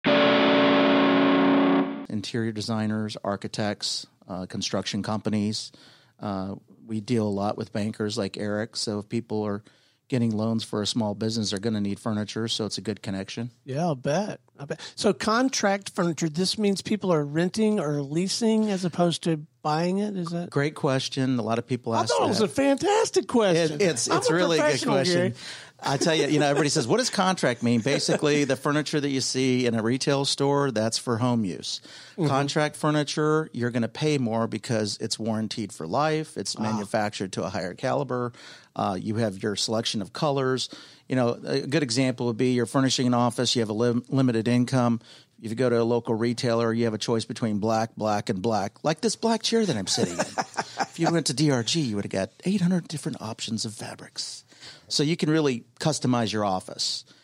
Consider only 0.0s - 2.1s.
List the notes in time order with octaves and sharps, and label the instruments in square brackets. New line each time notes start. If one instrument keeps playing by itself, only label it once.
[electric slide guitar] F#3 A3 C#4 A4 D5